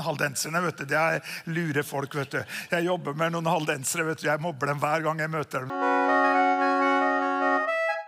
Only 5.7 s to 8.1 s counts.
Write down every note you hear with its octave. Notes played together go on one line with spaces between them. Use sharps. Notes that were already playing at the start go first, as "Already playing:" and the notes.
Already playing: C#4 F#4
B4
D#5
G#5
F#5
G#5
F#5
D#5
C#5
D#5
E5
G#5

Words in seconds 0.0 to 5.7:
Haldenserne vet du, det er lure folk. vet du. Jeg jobber med noen haldensere. vet du. Jeg mobber dem hver gang jeg møter dem.